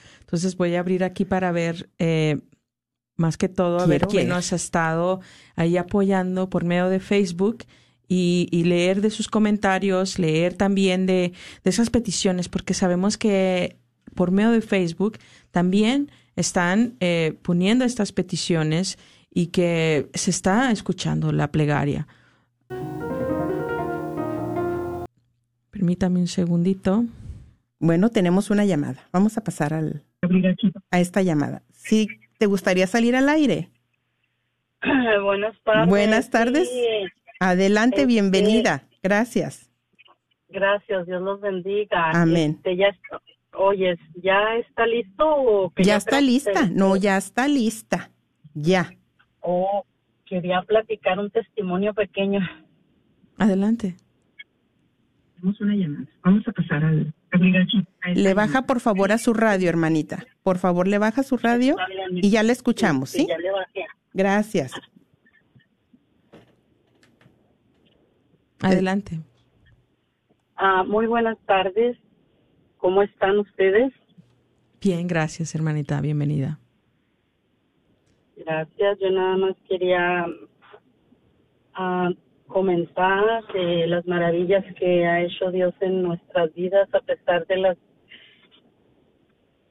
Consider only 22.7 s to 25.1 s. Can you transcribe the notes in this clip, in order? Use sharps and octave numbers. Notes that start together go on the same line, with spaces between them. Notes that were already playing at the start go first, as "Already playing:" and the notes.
Already playing: C#2 C3 F#4
D#3
F1 A#4
C4
F1 C4
D#4
D#3 F4
F#4
D#3 A#4
A#4
D#2 F4
D#2
A#2 D#4
A#1
F2 F4
F1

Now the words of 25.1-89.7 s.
Permítame un segundito. Bueno, tenemos una llamada. Vamos a pasar al, a esta llamada. Sí, ¿te gustaría salir al aire? Buenas tardes. Buenas tardes. Sí, Adelante, Este- bienvenida. Gracias. gracias, Dios los bendiga. Amén. Este, ya está, oyes, ¿ya está listo o que Ya está que lista. No, ya está lista. Ya. Oh, quería platicar un testimonio pequeño. Adelante. Tenemos una llamada. Vamos a pasar al... Le baja por favor a su radio, hermanita. Por favor, le baja su radio y ya le escuchamos, ¿sí? ya le bajé. Gracias. Adelante. Ah, muy buenas tardes. ¿Cómo están ustedes? Bien, gracias, hermanita. Bienvenida. Gracias. Yo nada más quería ah, comentar de las maravillas que ha hecho Dios en nuestras vidas a pesar de las